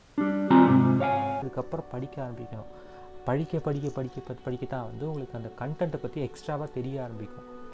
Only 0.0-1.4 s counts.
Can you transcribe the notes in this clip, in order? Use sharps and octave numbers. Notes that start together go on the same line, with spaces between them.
G3 D4
D#3 G3 C4 F4 G#5 A#5
G#2 C3
C#5 F5 F#5 G#5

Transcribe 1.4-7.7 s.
அதுக்கப்புறம் படிக்க ஆரம்பிக்கணும். படிக்க படிக்க படிக்க படிக்க தான் வந்து உங்களுக்கு அந்த கண்டென்ட்டை பற்றி எக்ஸ்ட்ராவாக தெரிய ஆரம்பிக்கும்.